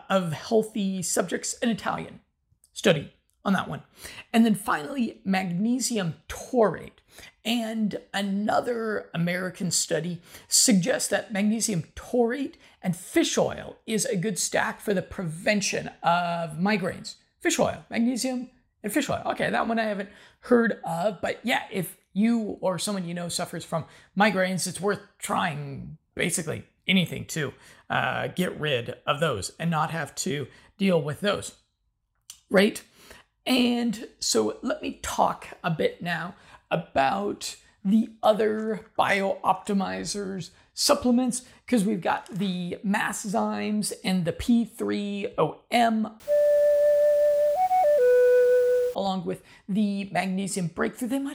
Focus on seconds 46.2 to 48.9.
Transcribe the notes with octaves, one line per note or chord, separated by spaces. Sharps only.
D5
F#5
F#5
D5
B4